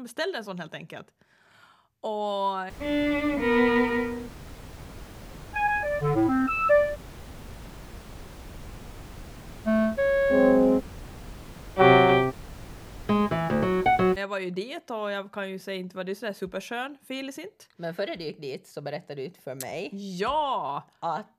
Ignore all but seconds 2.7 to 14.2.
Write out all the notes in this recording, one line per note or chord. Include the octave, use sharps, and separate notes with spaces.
D4
B3 A#4
G#5
G#5
D5
D3
A2
C4
E6
D5
A3
C#5
F#3 G#3 C4
C3 F#3 G4
G#3
E3
D2
F#3
F#5
F#3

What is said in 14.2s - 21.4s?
jag var ju dit och jag kan ju säga inte var det sådär superskön filis inte. Men före du gick dit så berättade du för mig Ja! att